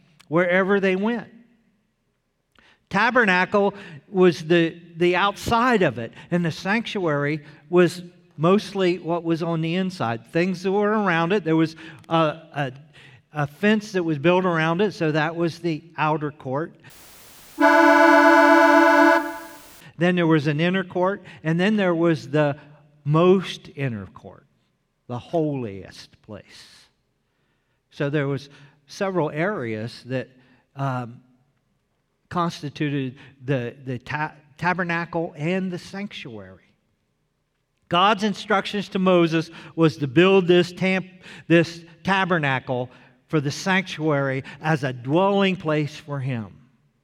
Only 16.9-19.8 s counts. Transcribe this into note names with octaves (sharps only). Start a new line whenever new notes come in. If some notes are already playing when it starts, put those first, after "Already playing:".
D4 E4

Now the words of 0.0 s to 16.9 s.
wherever they went. Tabernacle was the, the outside of it, and the sanctuary was mostly what was on the inside. Things that were around it. There was a, a, a fence that was built around it, so that was the outer court.